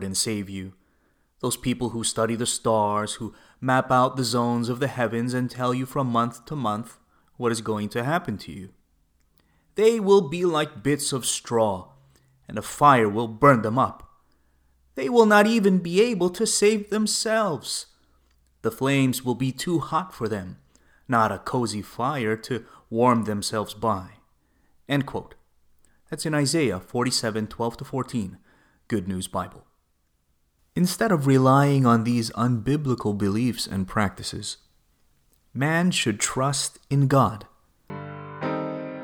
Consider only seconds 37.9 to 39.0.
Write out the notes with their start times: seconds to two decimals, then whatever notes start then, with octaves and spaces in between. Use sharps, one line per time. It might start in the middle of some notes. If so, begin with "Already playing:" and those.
Already playing: G2 D3 G3
38.41 D#3 G3 C4 D#4 A4